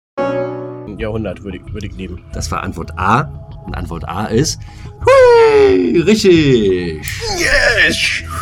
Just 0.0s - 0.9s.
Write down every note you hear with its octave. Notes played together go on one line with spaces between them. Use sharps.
B2 F#3 B3 C#4 D4 F#4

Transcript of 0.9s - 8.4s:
Jahrhundert würde ich, würd ich nehmen. Das war Antwort A. Und Antwort A ist. Hui, richtig. Yes!